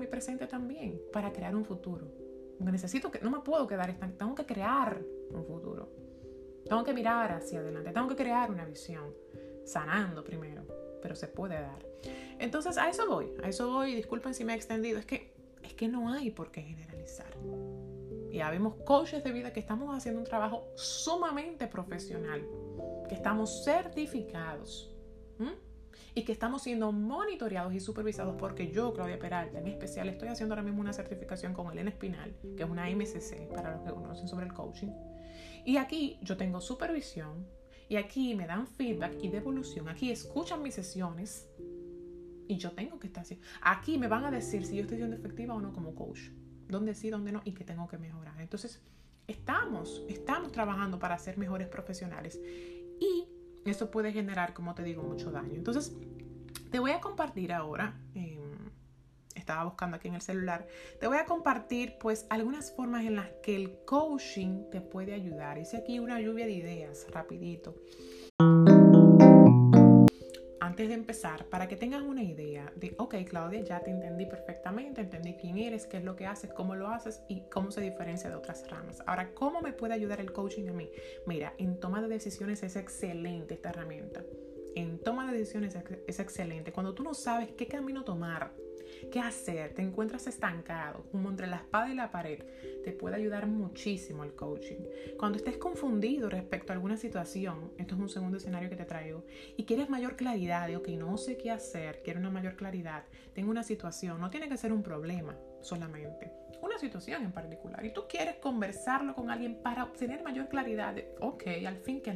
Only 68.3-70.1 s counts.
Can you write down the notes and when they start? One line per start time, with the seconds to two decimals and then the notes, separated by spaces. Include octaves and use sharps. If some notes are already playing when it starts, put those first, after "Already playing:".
68.40 E3
68.67 G3 C4 D#4
68.94 E3
69.20 G3 C4 D#4
69.46 B2
69.73 F#3 A#3 D4